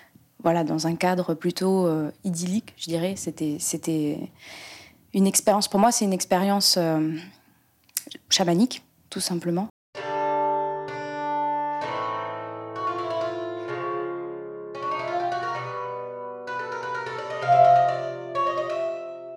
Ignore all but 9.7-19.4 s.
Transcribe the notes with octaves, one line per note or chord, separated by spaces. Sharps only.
D3 G3 A#3 D4
D4
A2 E3 A3 C4 D#4
F#4
F4
E4
E4
F4
C#3 F3 G#3
C#4
D4
D#4
E4
F4
G4
F#4
A#4
B2 G3 B3 B4
B4
A4
A#4
B4
A#4
A4
D5
D#5
C3 F3 F5
E5
D#5
D#5
D5
C#5
D#5
D#5
E5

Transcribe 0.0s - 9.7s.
voilà, dans un cadre plutôt euh, idyllique, je dirais. C'était, c'était une expérience, pour moi, c'est une expérience euh, chamanique, tout simplement.